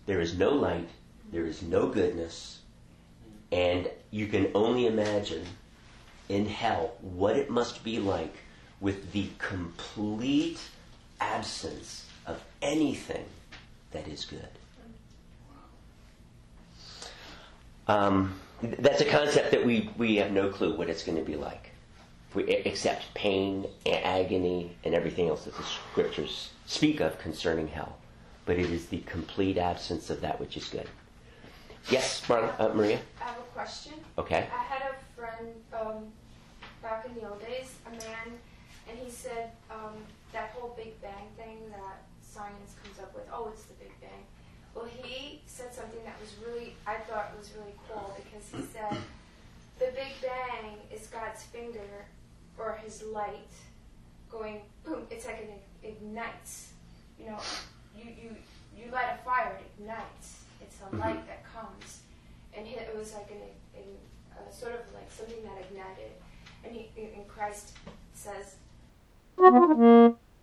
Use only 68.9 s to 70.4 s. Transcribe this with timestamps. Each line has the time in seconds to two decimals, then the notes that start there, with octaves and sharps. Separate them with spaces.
69.41 F#4
69.49 B3
69.58 F4
69.67 D#4
69.75 A#3